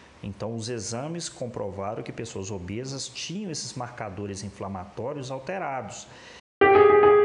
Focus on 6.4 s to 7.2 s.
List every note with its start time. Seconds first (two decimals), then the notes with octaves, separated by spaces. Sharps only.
6.61 G4
6.75 G#4
6.90 G#4
7.03 G#4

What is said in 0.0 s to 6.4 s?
Então, os exames comprovaram que pessoas obesas tinham esses marcadores inflamatórios alterados.